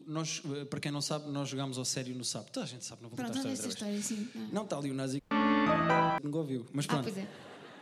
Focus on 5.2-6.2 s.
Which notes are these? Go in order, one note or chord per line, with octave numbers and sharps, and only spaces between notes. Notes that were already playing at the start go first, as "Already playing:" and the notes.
A3 C#4 D4
E3 D#5 A5 D#6
B4 G5 B5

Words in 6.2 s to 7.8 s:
que nunca ouviu. Mas Ah, pronto, pois é.